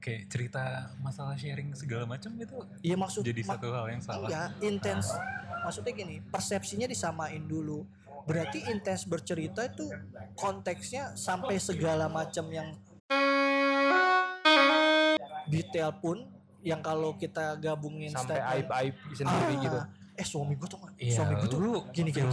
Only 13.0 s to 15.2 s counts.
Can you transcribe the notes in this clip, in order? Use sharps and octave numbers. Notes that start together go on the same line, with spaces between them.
C#4
F#4
D#4
C#4
D#4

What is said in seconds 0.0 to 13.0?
kayak cerita masalah sharing segala macam itu Iya maksud jadi ma- satu hal yang salah. Enggak, intens. Maksudnya gini, persepsinya disamain dulu. Berarti intens bercerita itu konteksnya sampai segala macam yang